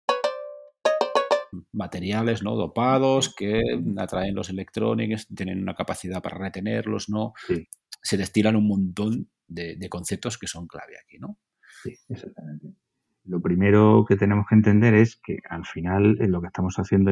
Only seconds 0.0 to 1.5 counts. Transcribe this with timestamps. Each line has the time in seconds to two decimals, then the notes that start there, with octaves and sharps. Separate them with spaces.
0.09 B4 C#5
0.24 C5 D5
0.85 C#5 D#5
1.01 C5 D5
1.15 B4 C#5
1.31 C5 D5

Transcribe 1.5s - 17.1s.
materiales, ¿no? Dopados, que atraen los electrónicos, tienen una capacidad para retenerlos, ¿no? Se destilan un montón de, de, conceptos que son clave aquí, ¿no? Sí, exactamente. Lo primero que tenemos que entender es que al final eh, lo que estamos haciendo